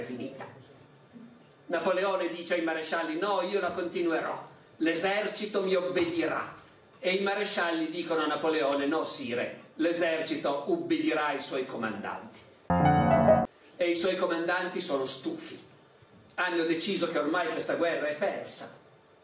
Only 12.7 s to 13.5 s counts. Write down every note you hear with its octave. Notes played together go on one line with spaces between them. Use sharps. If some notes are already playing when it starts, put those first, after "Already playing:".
Already playing: F2 F5
D3
F#5
F#1
E5
F#1
D#5